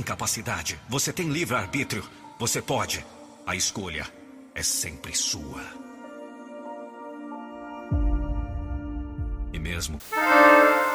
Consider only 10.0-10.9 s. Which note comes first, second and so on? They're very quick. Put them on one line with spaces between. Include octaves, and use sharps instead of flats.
A4 D#4 F5 C5 D4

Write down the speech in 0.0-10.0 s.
capacidade, você tem livre-arbítrio, você pode. A escolha é sempre sua. Mesmo